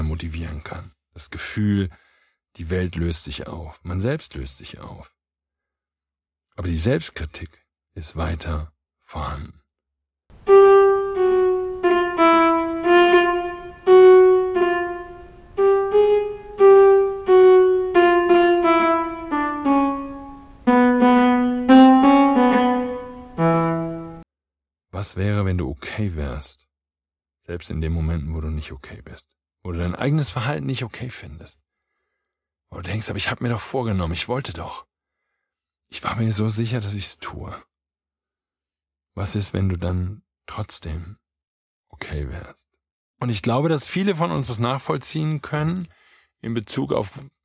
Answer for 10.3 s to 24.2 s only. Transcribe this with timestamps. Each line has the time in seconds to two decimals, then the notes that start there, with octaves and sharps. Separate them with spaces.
10.48 G4
11.16 F#4
11.84 F4
12.18 E4
12.86 F4
13.88 F#4
14.56 F4
15.58 G4
15.92 G#4
16.59 G4
17.28 F#4
17.95 F4
18.30 F4
18.63 E4
19.31 D4
19.65 C#4
20.67 B3
21.01 B3
21.69 C4
22.03 C#4
22.36 B3
23.39 E3